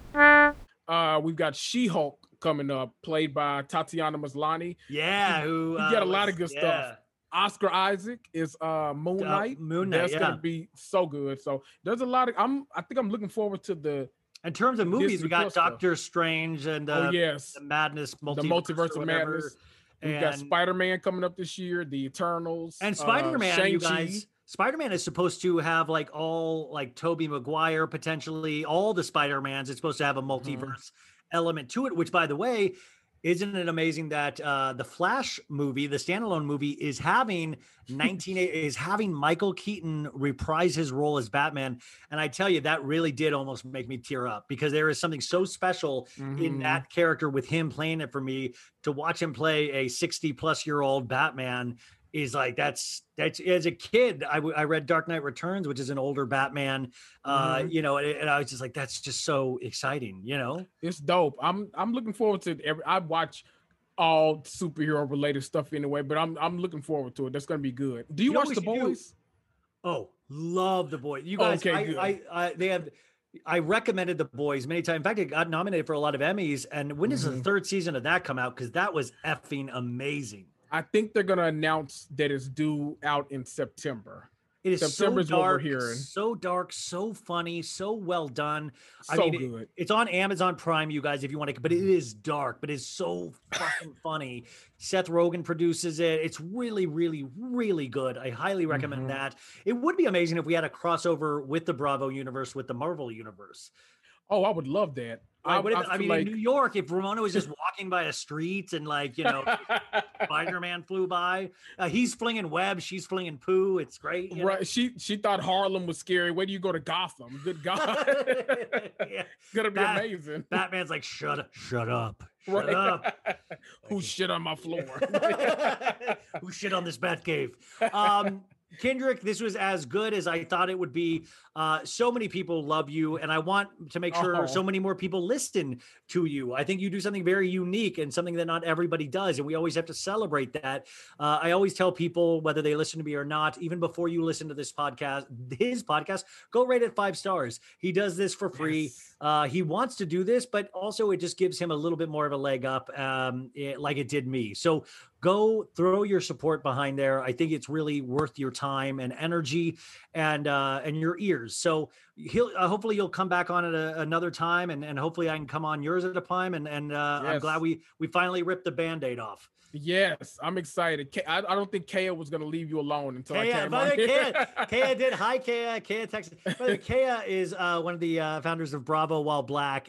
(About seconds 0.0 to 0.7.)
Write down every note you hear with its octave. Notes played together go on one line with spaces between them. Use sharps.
D4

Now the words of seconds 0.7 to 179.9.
Uh, we've got She Hulk coming up, played by Tatiana Maslany. Yeah, who you uh, got a lot was- of good yeah. stuff. Oscar Isaac is uh, Moon Uh, Knight. Moon Knight, That's yeah. going to be so good. So there's a lot of. I'm. I think I'm looking forward to the. In terms of movies, Disney we got Plus stuff. Doctor Strange and uh, oh yes, the Madness, multiverse the Multiverse of. Madness. We've got Spider Man coming up this year. The Eternals And uh, Spider Man, you guys. Spider Man is supposed to have like all like Tobey Maguire potentially all the Spider Mans. It's supposed to have a Mm-hmm. Element to it. Which, by the way, isn't it amazing that uh, the Flash movie, the standalone movie, is having 19 is having Michael Keaton reprise his role as Batman? And I tell you, that really did almost make me tear up because there is something so special in Mhm. that character with him playing it for me to watch him play a 60 plus year old Batman is like that's that's as a kid I, w- I read Dark Knight Returns which is an older Batman uh Mhm. you know and, and I was just like that's just so exciting you know It's dope. I'm I'm looking forward to every. I watch all superhero related stuff anyway, but I'm I'm looking forward to it. That's gonna be good. Do you, You watch the should do? boys? oh love the boys you guys Okay, I. I, I they have I recommended the boys many times. In fact, it got nominated for a lot of Emmys. And when does Mm-hmm. the third season of that come out? Because that was effing amazing. I think they're gonna announce that it's due out in September. It is September's so dark, so dark, so funny, so well done. I So mean, it- good. it's on Amazon Prime, you guys, if you want to. But it is dark, but it's so fucking funny. Seth Rogen produces it. It's really, really, really good. I highly recommend Mhm. that. It would be amazing if we had a crossover with the Bravo universe with the Marvel universe. Oh, I would love that. Like, what if, I, mean, like- in New York, if Ramona was just walking by a street and like you know, Spider Man flew by, uh, he's flinging webs, she's flinging poo. It's great. you know? Right. She she thought Harlem was scary. Where do you go to Gotham? Good God. Yeah. Gonna be Bat- amazing. Batman's like, shut up, shut up, shut Right. up. Who shit on my floor? Who shit on this Batcave? Um, Kendrick, this was as good as I thought it would be. Uh, so many people love you, and I want to make sure Oh. so many more people listen to you. I think you do something very unique and something that not everybody does, and we always have to celebrate that. Uh, I always tell people, whether they listen to me or not, even before you listen to this podcast, his podcast, go rate it five stars. He does this for free. Yes. Uh, he wants to do this, but also it just gives him a little bit more of a leg up, um, eh, like it did me. So go throw your support behind there. I think it's really worth your time and energy and uh, and your ears. So he'll uh, hopefully you'll come back on at a, another time, and, and hopefully I can come on yours at a time. And and uh, I'm glad we we finally ripped the band-aid off. Yes, I'm excited. K- I, I don't think Kaya was gonna leave you alone until I came by on here. Kaya, Kaya did. Hi, Kaya. Kaya texted. By the way, Kaya is uh, one of the uh, founders of Bravo While Black,